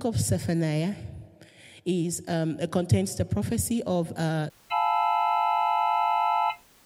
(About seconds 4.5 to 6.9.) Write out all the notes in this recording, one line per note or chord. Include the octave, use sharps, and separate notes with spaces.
F5 G#5 A5 B5 E6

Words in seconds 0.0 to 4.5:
of Zephaniah is, um, contains the prophecy of uh,